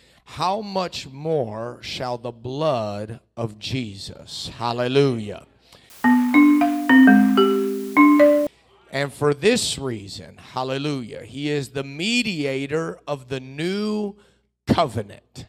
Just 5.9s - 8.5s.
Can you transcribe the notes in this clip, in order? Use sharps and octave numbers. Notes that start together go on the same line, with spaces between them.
B3
D4
F5
C4
G#3
G4
D4
D5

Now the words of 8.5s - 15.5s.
And for this reason, hallelujah, he is the mediator of the new covenant.